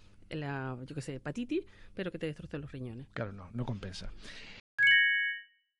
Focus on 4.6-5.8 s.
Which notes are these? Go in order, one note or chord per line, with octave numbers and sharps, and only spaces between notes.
G#6 A#6 C#7 F#7